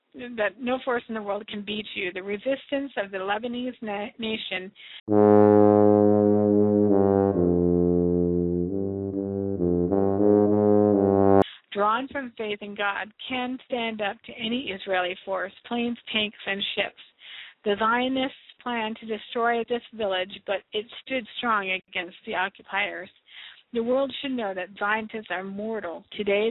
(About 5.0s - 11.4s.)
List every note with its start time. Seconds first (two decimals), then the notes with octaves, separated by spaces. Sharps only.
5.09 G#2
6.89 G2
7.34 F2
8.69 G2
9.13 G2
9.58 F2
9.88 G2
10.18 G#2
10.47 G#2
10.93 G2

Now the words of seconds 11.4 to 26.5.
drawn from faith in God, can stand up to any Israeli force, planes, tanks, and ships. The Zionists planned to destroy this village, but it stood strong against the occupiers. The world should know that Zionists are mortal. Today,